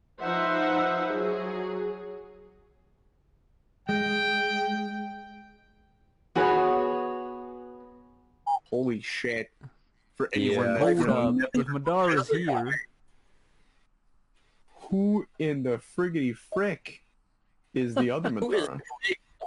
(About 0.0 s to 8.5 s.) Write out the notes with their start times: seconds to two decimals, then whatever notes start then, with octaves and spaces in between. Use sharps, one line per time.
0.20 F3 D#4 B4 C5 E5 F#5
1.11 F#3 G#4
3.89 G#3 G5
6.35 B3 F#4 G#4 B4 C#5